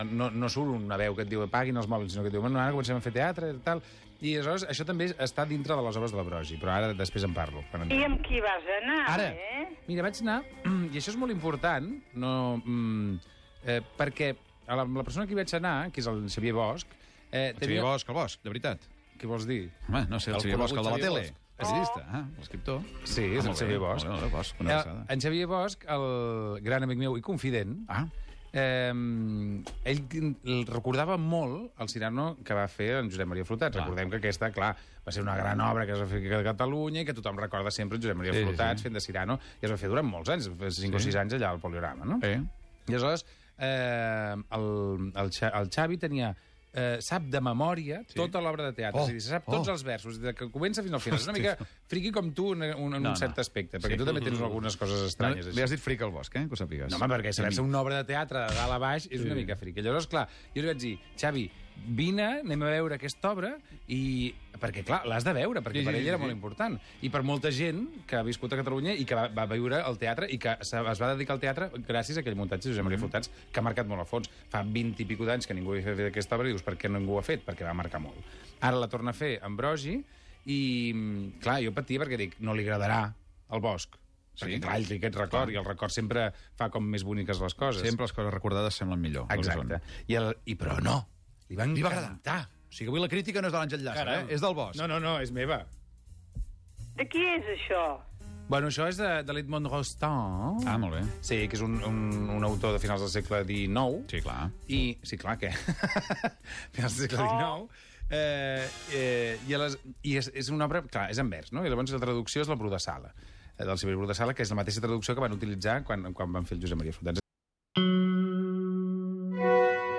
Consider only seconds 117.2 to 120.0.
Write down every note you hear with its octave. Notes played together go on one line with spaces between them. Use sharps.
F#3
F#4 B4